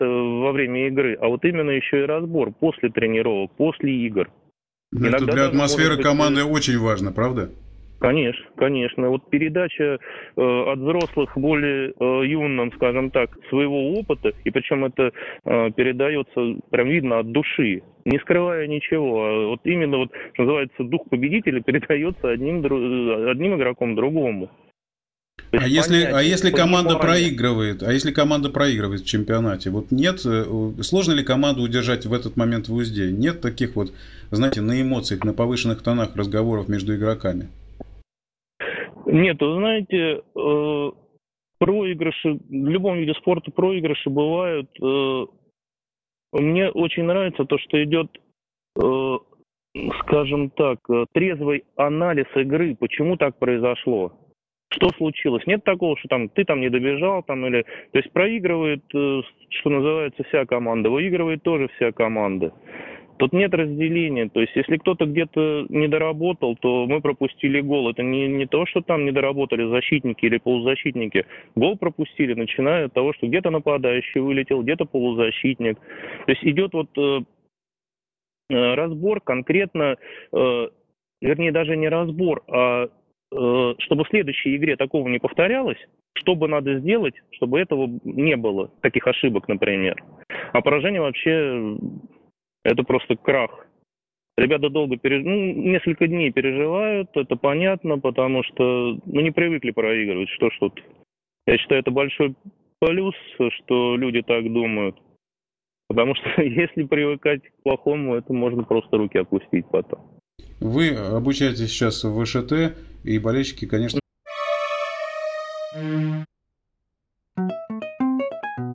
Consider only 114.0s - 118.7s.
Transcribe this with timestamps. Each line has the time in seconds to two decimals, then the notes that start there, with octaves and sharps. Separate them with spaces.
114.24 D5 E5 C#6 D#6
114.90 D#5
115.71 D#3
117.37 F#3
117.49 E5
117.70 A3
117.82 D#5
118.00 C4
118.19 C#5
118.32 E5
118.43 G#5
118.57 B2